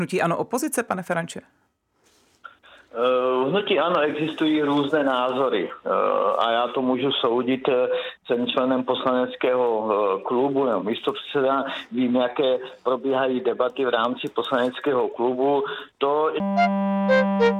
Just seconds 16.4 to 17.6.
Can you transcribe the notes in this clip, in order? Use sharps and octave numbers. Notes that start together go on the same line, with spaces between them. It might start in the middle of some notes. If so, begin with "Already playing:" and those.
Already playing: G3
F5
C5
A#4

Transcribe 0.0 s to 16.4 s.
hnutí ano opozice, pane Feranče? V hnutí ano, existují různé názory eh, a já to můžu soudit. Eh, jsem členem poslaneckého eh, klubu nebo místo předseda, vím, jaké probíhají debaty v rámci poslaneckého klubu. To,